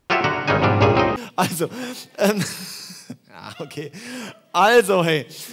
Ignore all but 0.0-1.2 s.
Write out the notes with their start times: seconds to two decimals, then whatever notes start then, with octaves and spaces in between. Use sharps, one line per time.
0.10 F#3 F4 G4 A4 C#5 E5
0.24 D3 F#4 A#5
0.48 G#1 C#3 G3 G#3 D#4 G#5
0.62 G#2 B2 F3 G3 D4
0.81 C#2 G2 A#2 G3 G#4 G#5
0.95 C#2 C4 D#4 D#5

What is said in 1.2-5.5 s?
Also, ähm, ja, okay. Also, hey.